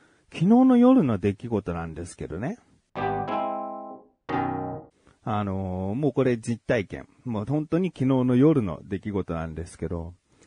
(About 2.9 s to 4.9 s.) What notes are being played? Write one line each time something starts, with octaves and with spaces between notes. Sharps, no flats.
G#1 G3 B3 G4
G#3 C4 E4
B1 F#2 D#3 C#4 D#5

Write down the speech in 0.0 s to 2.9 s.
昨日の夜の出来事なんですけどね。